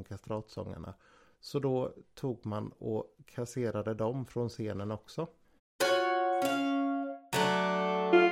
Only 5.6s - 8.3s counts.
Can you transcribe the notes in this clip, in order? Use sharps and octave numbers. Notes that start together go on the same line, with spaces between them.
F4 F#4 C#5
C#4 F5
F#3 A3 D4
F4